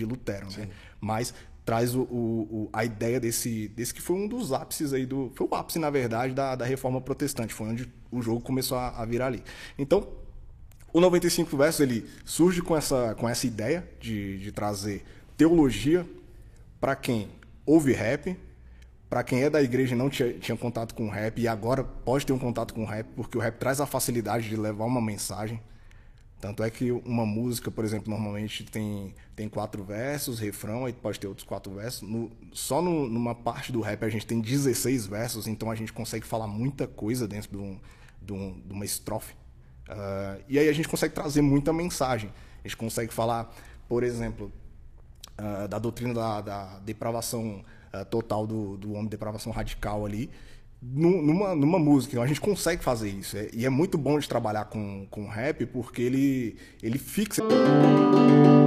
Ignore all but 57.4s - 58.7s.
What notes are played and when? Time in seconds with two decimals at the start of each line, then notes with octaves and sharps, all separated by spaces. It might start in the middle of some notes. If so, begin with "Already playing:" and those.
Already playing: A3
57.50 C4 G4 B4
57.65 D3
57.80 G3 B3
57.97 D3
58.13 G3 B3
58.28 D3
58.44 G3 B3